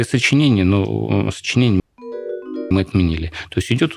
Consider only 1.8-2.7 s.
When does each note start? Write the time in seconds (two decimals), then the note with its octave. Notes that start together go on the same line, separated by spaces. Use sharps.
1.98 B3 A#4
2.12 F#4 G#4 A#4 B4 D5
2.29 F#4
2.42 C4 D#4
2.54 F4 F#4 A#4 D5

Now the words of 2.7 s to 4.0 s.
мы отменили. То есть идет